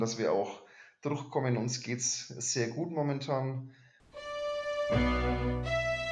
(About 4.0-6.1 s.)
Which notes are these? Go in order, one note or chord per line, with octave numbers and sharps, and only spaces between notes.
D5
B1 B2 B3
E5